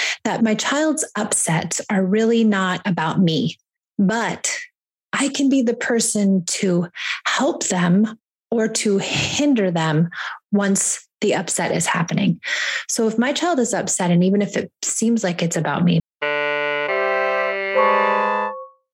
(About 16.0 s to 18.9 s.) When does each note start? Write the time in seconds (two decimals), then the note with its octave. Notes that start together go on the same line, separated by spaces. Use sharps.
16.22 D3
16.88 G3 G4 C5 E5
17.75 G#3 B4 C5 A5 C#6